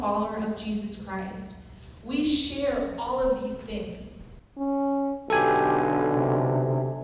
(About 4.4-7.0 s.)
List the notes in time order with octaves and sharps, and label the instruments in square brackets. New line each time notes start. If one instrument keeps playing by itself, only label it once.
[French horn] C#4
[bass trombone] B1 [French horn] D3 [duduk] G4 [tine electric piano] A4 G#5
[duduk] C3